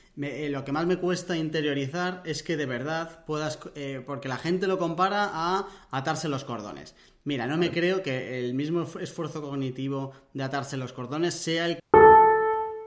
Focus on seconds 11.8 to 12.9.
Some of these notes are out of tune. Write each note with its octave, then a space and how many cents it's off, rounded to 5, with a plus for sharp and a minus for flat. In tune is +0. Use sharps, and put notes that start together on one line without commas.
A4 -5